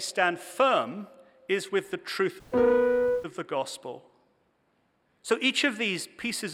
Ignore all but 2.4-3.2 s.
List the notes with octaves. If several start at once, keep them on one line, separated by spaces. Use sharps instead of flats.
B3 A#4 B4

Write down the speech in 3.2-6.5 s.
of the gospel. So each of these pieces